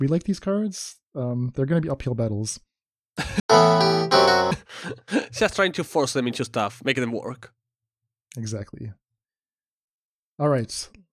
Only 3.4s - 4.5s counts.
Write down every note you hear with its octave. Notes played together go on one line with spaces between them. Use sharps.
A2 E3 B3 A4
G4
F#2 F#3 C4 G4
F#4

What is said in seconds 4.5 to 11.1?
Just trying to force them into stuff, make them work. Exactly. All right.